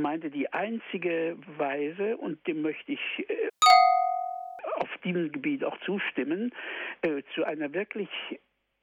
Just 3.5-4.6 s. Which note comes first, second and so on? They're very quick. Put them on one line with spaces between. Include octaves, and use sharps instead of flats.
D#6 F#5 F5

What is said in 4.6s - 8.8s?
auf diesem Gebiet auch zustimmen, äh, zu einer wirklich